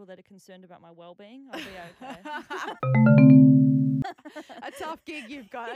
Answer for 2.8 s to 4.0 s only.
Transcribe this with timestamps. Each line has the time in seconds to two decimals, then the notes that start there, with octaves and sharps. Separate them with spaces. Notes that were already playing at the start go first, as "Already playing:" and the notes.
2.83 C3
2.95 A3
3.06 D3
3.18 C4
3.30 C4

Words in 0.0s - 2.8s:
that are concerned about my well-being. I'll be okay.